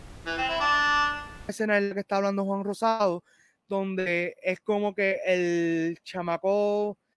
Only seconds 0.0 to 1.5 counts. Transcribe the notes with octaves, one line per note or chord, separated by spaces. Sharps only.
E3
C4
E4
D4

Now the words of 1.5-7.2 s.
escena es la que está hablando Juan Rosado, donde es como que el chamaco